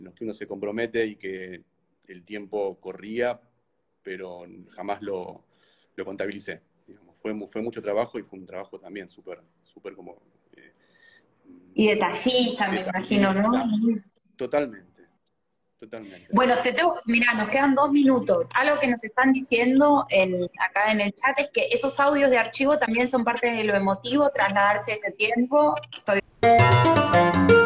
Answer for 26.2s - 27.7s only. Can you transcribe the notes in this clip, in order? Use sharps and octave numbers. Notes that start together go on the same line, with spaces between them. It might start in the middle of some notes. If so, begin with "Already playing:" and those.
A#3
B2
B2
E4
D4
F3
F#2
A#4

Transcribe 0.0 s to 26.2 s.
los que uno se compromete y que el tiempo corría, pero jamás lo, lo contabilicé. Fue, fue mucho trabajo y fue un trabajo también súper, súper como... Eh, y detallista, me imagino, ¿no? Totalmente, totalmente. Bueno, te tengo, mira, nos quedan dos minutos. Algo que nos están diciendo acá en el chat es que esos audios de archivo también son parte de lo emotivo, trasladarse ese tiempo. Estoy